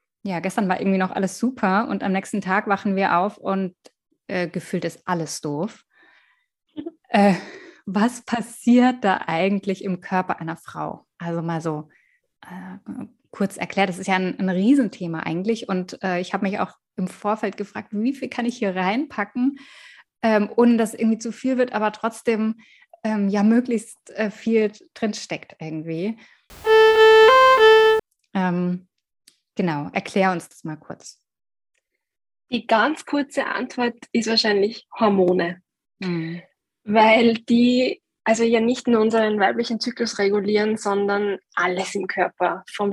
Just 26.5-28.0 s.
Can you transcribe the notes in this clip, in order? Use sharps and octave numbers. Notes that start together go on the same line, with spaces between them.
A4
A4
C5
A4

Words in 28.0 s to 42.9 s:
Ähm, genau, erklär uns das mal kurz. Die ganz kurze Antwort ist wahrscheinlich Hormone, mhm. weil die also ja nicht nur unseren weiblichen Zyklus regulieren, sondern alles im Körper, vom